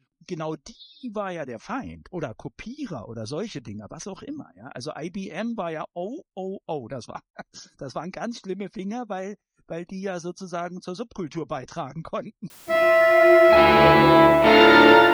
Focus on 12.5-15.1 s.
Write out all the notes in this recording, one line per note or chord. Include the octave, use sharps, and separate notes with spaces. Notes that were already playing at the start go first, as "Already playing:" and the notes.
F4 E5
D2 E4 G#5
A2 D3 F4 A4 A#5 F6 A6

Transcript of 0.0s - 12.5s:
Genau die war ja der Feind oder Kopierer oder solche Dinge, was auch immer. Ja, also IBM war ja oh oh oh, das war das waren ganz schlimme Finger, weil weil die ja sozusagen zur Subkultur beitragen konnten.